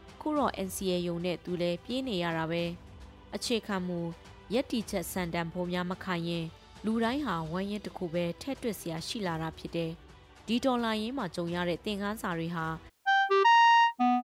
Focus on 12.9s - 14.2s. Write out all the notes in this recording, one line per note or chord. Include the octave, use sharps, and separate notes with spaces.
G5
G4
A#5
B3